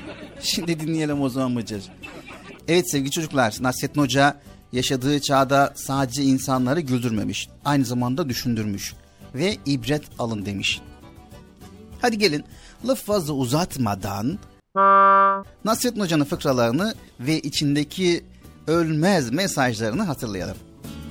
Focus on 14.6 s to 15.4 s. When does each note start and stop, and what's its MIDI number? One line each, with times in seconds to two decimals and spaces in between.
14.77 15.38 55